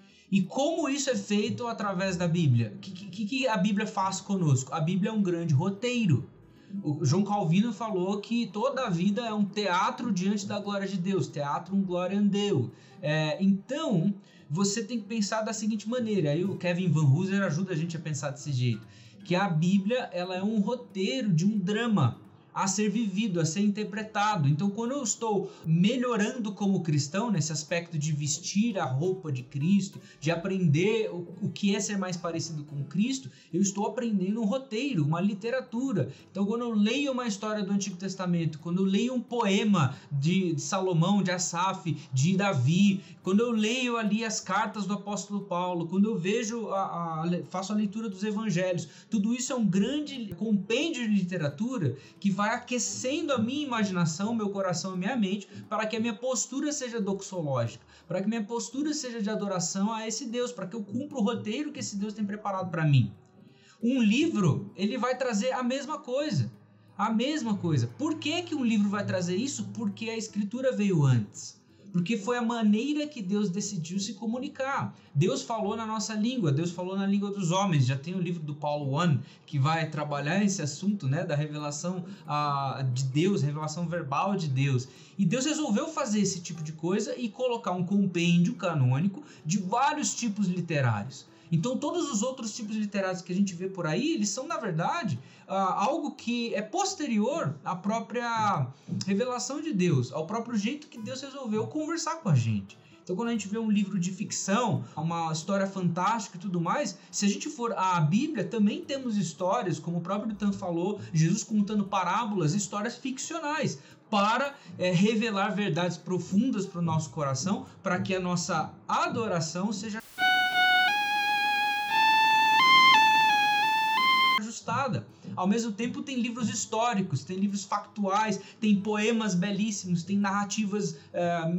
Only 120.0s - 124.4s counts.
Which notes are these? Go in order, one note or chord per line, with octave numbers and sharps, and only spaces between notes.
F#5
F#5
G#5
A5
C6
A5
G#5
A5
C6